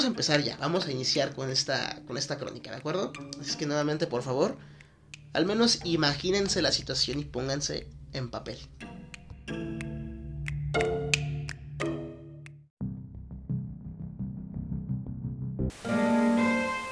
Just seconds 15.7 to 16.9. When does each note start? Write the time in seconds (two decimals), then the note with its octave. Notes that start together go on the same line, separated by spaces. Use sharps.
15.85 G3 G#3 A#3 D4
16.37 C5